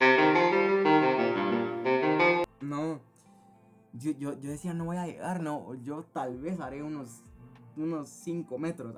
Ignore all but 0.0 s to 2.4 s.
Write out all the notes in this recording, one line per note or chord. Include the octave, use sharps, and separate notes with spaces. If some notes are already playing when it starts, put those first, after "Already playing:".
C3
D#3
F3
G3
G3
D#3
C3
A#2
G2
A#2
C3
D#3
F3